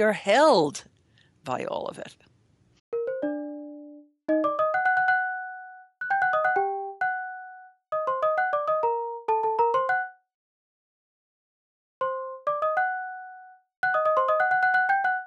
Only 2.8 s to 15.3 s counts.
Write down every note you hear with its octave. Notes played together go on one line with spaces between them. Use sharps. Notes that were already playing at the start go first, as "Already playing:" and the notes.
A#4
C5
D4 D5
D#4 D#5
D5 D6
D#5 D#6
F#5 F#6
F#5 F#6
F#5 F#6
F#5 F#6
F#6
G5 G6
F#5 F#6
D#5 D#6
F#5 F#6
G4 G5
F#5 F#6
D#5 D#6
C5 C6
D#5 D#6
F#5 F#6
D5 D6
D#5 D#6
A#4 A#5
A4 A5
A4 A5
A#4 A#5
C5 C6
F#5 F#6
C5 C6
D5 D6
D#5 D#6
F#5 F#6
F#5 F#6
D#5 D#6
D#5 D#6
C5 C6
D#5 D#6
F#5 F#6
F#5 F#6
F#5 F#6
F#5 F#6
G5 G6
F#5 F#6